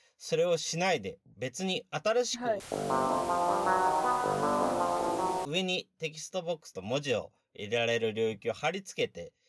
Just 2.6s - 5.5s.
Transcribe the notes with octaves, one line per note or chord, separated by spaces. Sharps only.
G1
C3
F2
F3
G2
F#3
D#3
B3
G1
D3
F2
F3
A1
F#3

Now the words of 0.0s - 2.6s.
それをしないで別に新しくはい。